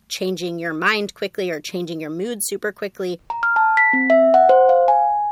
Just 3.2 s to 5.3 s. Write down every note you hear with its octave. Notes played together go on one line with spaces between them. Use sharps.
A#5
F6
A5
B6
C4
E5
F#5
C5
F5
G#5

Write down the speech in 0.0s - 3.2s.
changing your mind quickly or changing your mood super quickly.